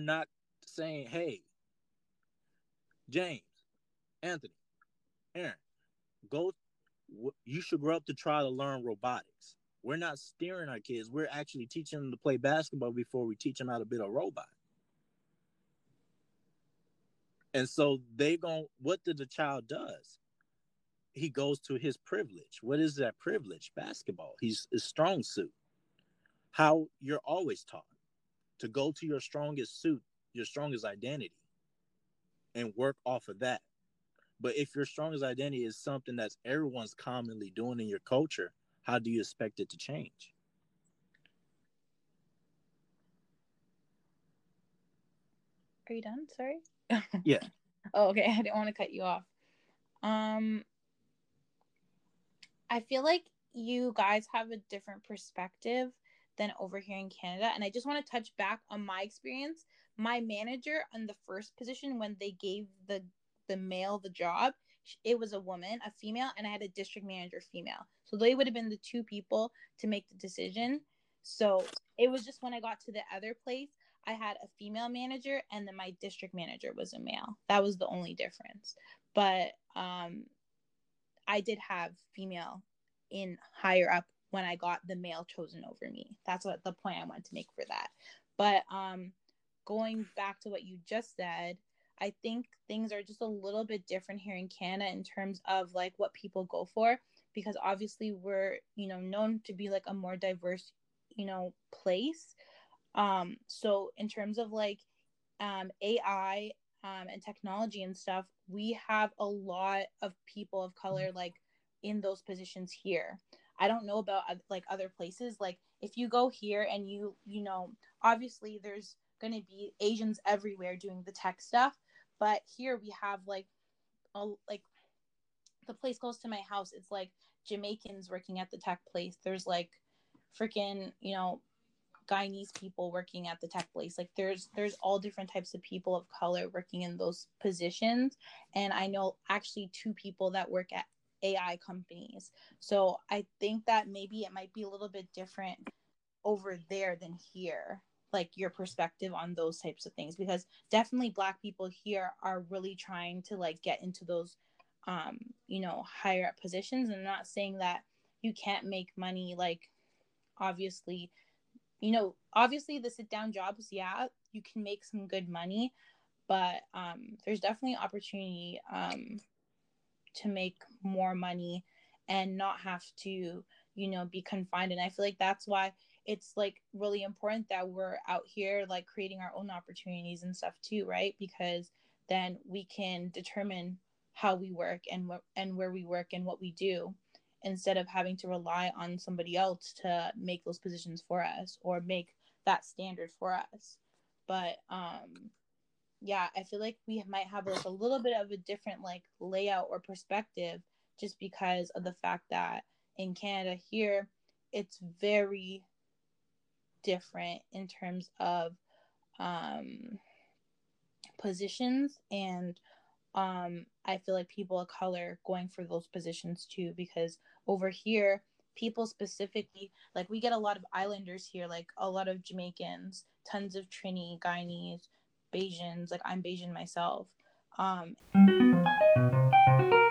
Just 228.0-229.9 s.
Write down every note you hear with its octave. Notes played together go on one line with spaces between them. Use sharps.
G3
F#4
B3
F3
G#5
D#5
B2
C3
G5
C3
F#4
A#4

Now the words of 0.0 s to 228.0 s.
not saying hey james anthony aaron go you should grow up to try to learn robotics we're not steering our kids we're actually teaching them to play basketball before we teach them how to build a robot and so they going what did the child does? He goes to his privilege. What is that privilege? Basketball. He's a strong suit. How you're always taught to go to your strongest suit, your strongest identity, and work off of that. But if your strongest identity is something that's everyone's commonly doing in your culture, how do you expect it to change? Are you done? Sorry. yeah. oh, okay. I didn't want to cut you off. Um, I feel like you guys have a different perspective than over here in Canada. And I just want to touch back on my experience. My manager on the first position when they gave the the male the job, it was a woman, a female, and I had a district manager female. So they would have been the two people to make the decision. So it was just when I got to the other place, I had a female manager and then my district manager was a male. That was the only difference. But um I did have female in higher up when I got the male chosen over me. That's what the point I wanted to make for that. But um going back to what you just said, I think things are just a little bit different here in Canada in terms of like what people go for because obviously we're, you know, known to be like a more diverse, you know, place. Um, so in terms of like um, AI um, and technology and stuff, we have a lot of people of color like in those positions here. I don't know about like other places. Like if you go here and you you know obviously there's going to be Asians everywhere doing the tech stuff, but here we have like a like the place close to my house. It's like Jamaicans working at the tech place. There's like freaking you know Guyanese people working at the tech place. Like there's there's all different types of people of color working in those positions. And I know actually two people that work at AI companies. So I think that maybe it might be a little bit different over there than here like your perspective on those types of things because definitely black people here are really trying to like get into those um you know higher up positions and I'm not saying that you can't make money like obviously you know, obviously the sit down jobs, yeah, you can make some good money, but um, there's definitely opportunity um, to make more money and not have to, you know, be confined. And I feel like that's why it's like really important that we're out here like creating our own opportunities and stuff too, right? Because then we can determine how we work and what and where we work and what we do instead of having to rely on somebody else to make those positions for us or make that standard for us but um yeah i feel like we might have like a little bit of a different like layout or perspective just because of the fact that in Canada here, it's very different in terms of um, positions and um, I feel like people of color going for those positions too because over here people specifically like we get a lot of islanders here like a lot of Jamaicans tons of Trini Guyanese Bajans like I'm Bajan myself. Um,